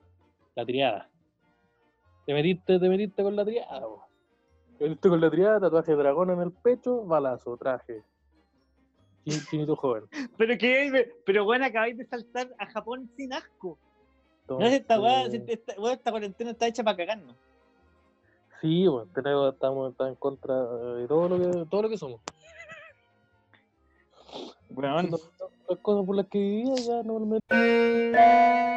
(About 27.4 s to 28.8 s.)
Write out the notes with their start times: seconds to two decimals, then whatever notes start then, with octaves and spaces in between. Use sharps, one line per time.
27.51 A#3 A#4 C5
28.14 B3 D#5 F5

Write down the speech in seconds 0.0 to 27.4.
La triada. Te metiste, te metiste con la triada. Te metiste con la triada, tatuaje de dragón en el pecho, balazo, traje. Chin- Chinito joven. Pero que, pero bueno, acabáis de saltar a Japón sin asco. No, esta, weá, esta cuarentena está hecha para cagarnos. Sí, bueno, tenemos, estamos, estamos en contra de todo lo que, todo lo que somos. Bueno, No- no- las cosas por las que vivía ya no me